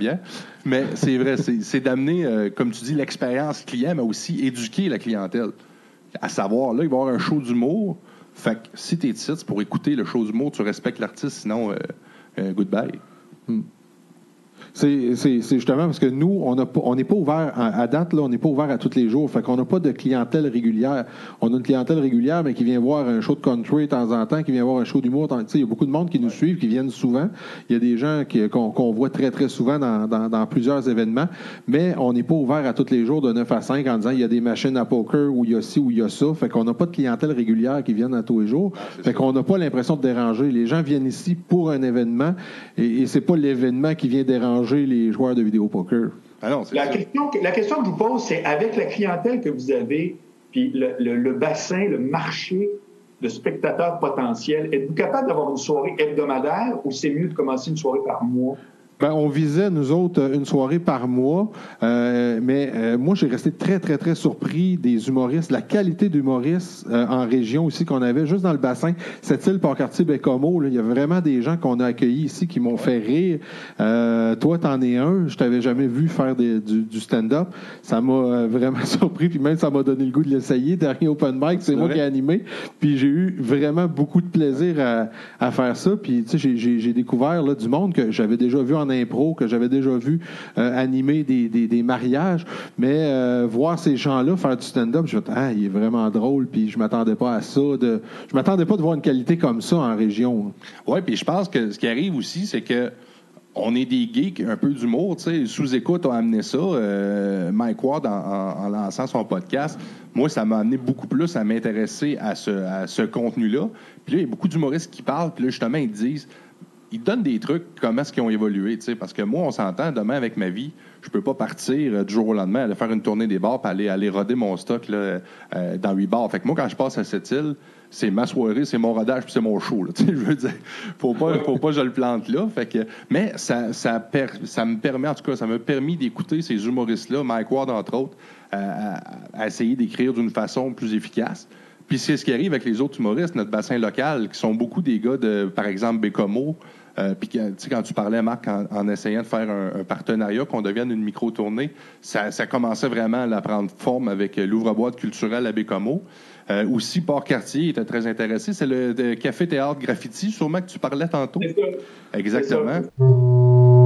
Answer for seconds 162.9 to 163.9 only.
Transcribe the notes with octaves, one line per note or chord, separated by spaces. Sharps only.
C3
B2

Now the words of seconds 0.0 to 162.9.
bière? Mais c'est vrai, c'est d'amener, euh, comme tu dis, l'expérience client, mais aussi éduquer la clientèle. À savoir, là, il va y avoir un show d'humour. Fait que si t'es c'est pour écouter le show d'humour, tu respectes l'artiste, sinon, euh, goodbye. Hmm. C'est justement parce que nous, on n'est pas ouvert à, date, là, on n'est pas ouvert à tous les jours. Fait qu'on n'a pas de clientèle régulière. On a une clientèle régulière, mais qui vient voir un show de country de temps en temps, qui vient voir un show d'humour. Il y a beaucoup de monde qui nous suivent, qui viennent souvent. Il y a des gens qu'on voit très, très souvent dans, plusieurs événements, mais on n'est pas ouvert à tous les jours de 9 à 5 en disant il y a des machines à poker où il y a ci ou il y a ça. Fait qu'on n'a pas de clientèle régulière qui viennent à tous les jours. fait qu'on n'a pas l'impression de déranger. Les gens viennent ici pour un événement et, et c'est pas l'événement qui vient déranger les joueurs de vidéo poker? Ah la, question, la question que je vous pose, c'est avec la clientèle que vous avez, puis le, bassin, le marché de spectateurs potentiels, êtes-vous capable d'avoir une soirée hebdomadaire ou c'est mieux de commencer une soirée par mois? Ben, on visait, nous autres, une soirée par mois, euh, mais euh, moi, j'ai resté très, très, très surpris des humoristes, la qualité d'humoristes euh, en région aussi qu'on avait, juste dans le bassin. Cette île Port-Cartier, Bécomo, il y a vraiment des gens qu'on a accueillis ici qui m'ont fait rire. Euh, toi, t'en es un. Je t'avais jamais vu faire des- du, du stand-up. Ça m'a euh, vraiment surpris, puis même ça m'a donné le goût de l'essayer. Dernier open mic, c'est moi vrai? qui ai animé. Puis j'ai eu vraiment beaucoup de plaisir à, à faire ça. Puis tu sais, j'ai découvert là, du monde que j'avais déjà vu en impro, que j'avais déjà vu euh, animer des, des, mariages. Mais euh, voir ces gens-là faire du stand-up, je me ah, il est vraiment drôle. Puis je m'attendais pas à ça. De, je m'attendais pas de voir une qualité comme ça en région. Oui, puis je pense que ce qui arrive aussi, c'est que on est des geeks, un peu d'humour, tu sais. Sous-écoute a amené ça. euh, Mike Ward, en, lançant son podcast, moi, ça m'a amené beaucoup plus à m'intéresser à ce contenu-là. Puis là, il y a beaucoup d'humoristes qui parlent, puis là, justement, ils disent ils donnent des trucs, comment est-ce qu'ils ont évolué, tu sais, parce que moi, on s'entend, demain, avec ma vie, je peux pas partir euh, du jour au lendemain, aller faire une tournée des bars, puis aller, aller roder mon stock là, euh, dans huit bars. Fait que moi, quand je passe à cette île, c'est ma soirée, c'est mon rodage, puis c'est mon show, tu sais, je veux dire, faut pas, faut pas que je le plante là, fait que, mais ça, ça, me permet, en tout cas, ça m'a permis d'écouter ces humoristes-là, Mike Ward, entre autres, à- à essayer d'écrire d'une façon plus efficace. Puis c'est ce qui arrive avec les autres humoristes, notre bassin local, qui sont beaucoup des gars de, par exemple, Bécomo. Euh, puis tu sais, quand tu parlais, Marc, en, en essayant de faire un, un partenariat, qu'on devienne une micro-tournée, ça, ça commençait vraiment à prendre forme avec l'ouvre-boîte culturel à Bécomo. Euh, aussi, Port-Cartier était très intéressé. C'est le, le café-théâtre graffiti, sûrement que tu parlais tantôt. C'est ça. Exactement.